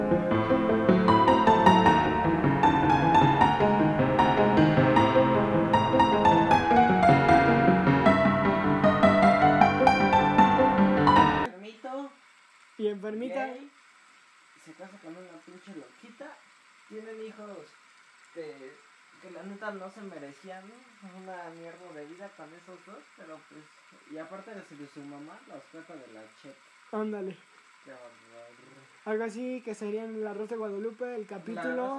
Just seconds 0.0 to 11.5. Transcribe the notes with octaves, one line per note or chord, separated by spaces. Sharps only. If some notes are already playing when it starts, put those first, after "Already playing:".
Already playing: D3 F3 G#3 C4
F3
A2
C4
A3
F#3
A2 B5
C4 A#5
A3 A5
F#3 A#5
D#2 A#5
D#2
E3
C#3
D#2 A5
D#2
G#5
E3
A5
C#3
D2 A#5
G#3
D#3
C3
D2 A#5
G#3
D#3
C3
A2 A#5
C4
G#3
E3
A2 A#5
C4
A#5
G#3
A5
E3
E2 G#5
A#3
F#5
F#3
F5
C#3
E2 F5
A#3
F#3
C#3
G2 E5
G2
G3
D3
G2 D#5
G2 E5
G3 F5
D3 F#5
G2 G5
C4
G5
G3
A5
D3
G2 A5
C4
G3
D3
B5
D#2 A#5